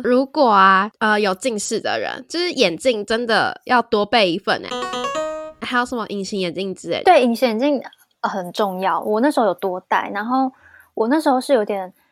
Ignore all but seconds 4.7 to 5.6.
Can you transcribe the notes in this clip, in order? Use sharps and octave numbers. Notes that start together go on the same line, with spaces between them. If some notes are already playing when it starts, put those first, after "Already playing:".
B3
F#4
B3
C#5
D#4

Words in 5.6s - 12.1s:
还有什么隐形眼镜之类？对，隐形眼镜很重要。我那时候有多戴，然后我那时候是有点。